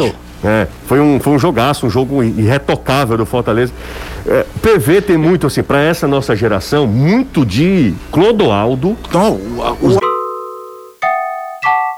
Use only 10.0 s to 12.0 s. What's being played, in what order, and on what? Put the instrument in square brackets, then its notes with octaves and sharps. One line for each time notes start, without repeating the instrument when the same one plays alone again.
[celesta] F#4 A4 B4 C6 D#6 E6
E5 F#5 G5 D#6 A6 C#7
F#5 A5 C#6 D6 B6 E7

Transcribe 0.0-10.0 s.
descontou. É, foi um, foi um jogaço, um jogo irretocável do Fortaleza. É, PV tem muito, assim, para essa nossa geração, muito de Clodoaldo Então, o, o